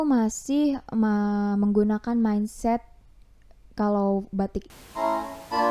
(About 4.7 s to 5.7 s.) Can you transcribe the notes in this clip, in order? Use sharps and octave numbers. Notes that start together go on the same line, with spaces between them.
A3 C#4 E4 A#5 C6
A#3 D4 F4 A5 B5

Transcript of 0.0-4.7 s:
masih menggunakan mindset kalau batik